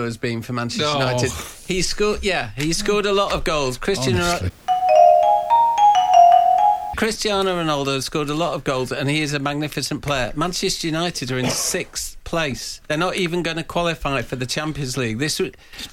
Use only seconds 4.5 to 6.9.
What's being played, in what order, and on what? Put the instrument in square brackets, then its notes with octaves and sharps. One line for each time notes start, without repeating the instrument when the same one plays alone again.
[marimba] F#5
D#5
F5
G#5
A#5
G#5
F#5
F5
F#5
G#5